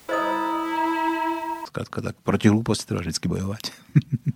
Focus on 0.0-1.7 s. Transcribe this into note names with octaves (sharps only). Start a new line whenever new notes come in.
E4 C5 D#5 A#5 D#6